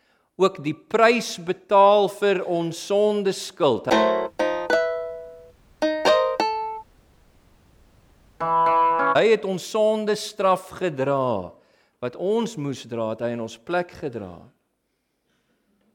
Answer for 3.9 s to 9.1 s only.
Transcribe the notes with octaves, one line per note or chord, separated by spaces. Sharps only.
F#3 A3 E4 A#4 C5
F3 D#4
B4 E5
D#4
A#4 C5 D5 D#5
A4
E3
E3
C#4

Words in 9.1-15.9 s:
Hy het ons sonde straf gedra wat ons moes dra, het hy in ons plek gedra.